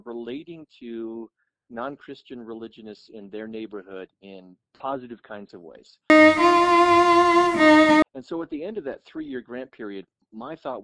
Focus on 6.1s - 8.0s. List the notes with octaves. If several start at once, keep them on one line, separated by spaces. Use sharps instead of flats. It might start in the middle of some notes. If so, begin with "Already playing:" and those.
Already playing: D#4
F4
D#4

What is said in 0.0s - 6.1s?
relating to non-Christian religionists in their neighborhood in positive kinds of ways.